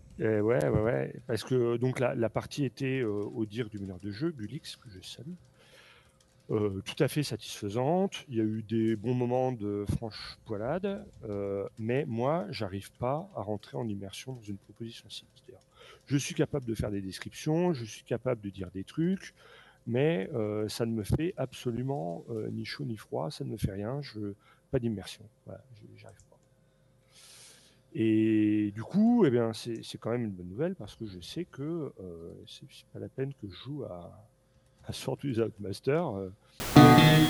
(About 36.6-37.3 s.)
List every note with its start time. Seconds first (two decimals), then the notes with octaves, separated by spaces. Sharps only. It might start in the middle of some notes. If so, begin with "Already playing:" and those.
36.76 B2 D3
36.98 D#3